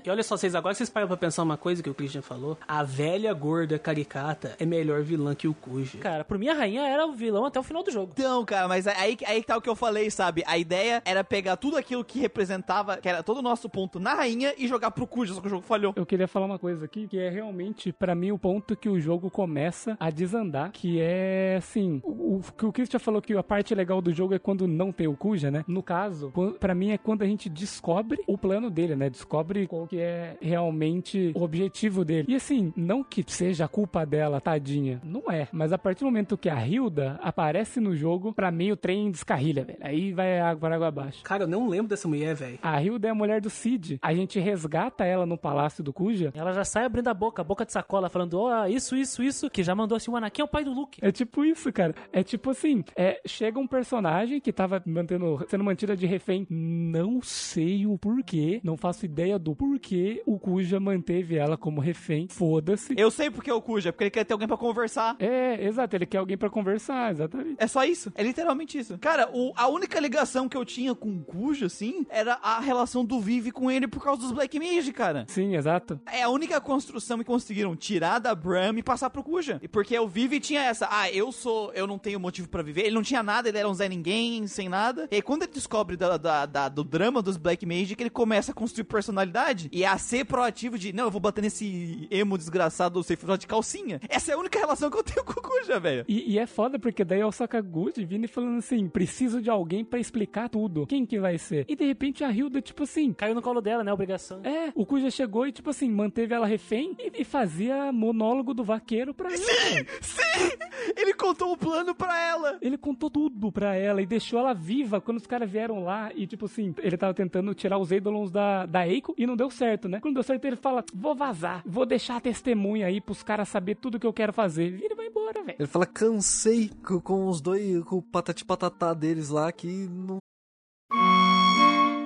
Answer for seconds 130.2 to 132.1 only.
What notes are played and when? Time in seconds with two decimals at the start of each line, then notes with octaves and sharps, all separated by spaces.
130.92 F#3 A#3 C#6
131.54 A#3 D4